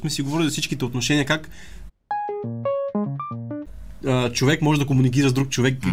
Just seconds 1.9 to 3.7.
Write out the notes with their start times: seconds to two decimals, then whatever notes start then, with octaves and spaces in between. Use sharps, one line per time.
2.11 G#5
2.29 G#4
2.44 A#2
2.65 C#5
2.95 G#3
3.06 C#3
3.20 D6
3.31 A#2
3.51 D4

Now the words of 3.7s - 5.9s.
а, човек може да комуникира с друг човек mm.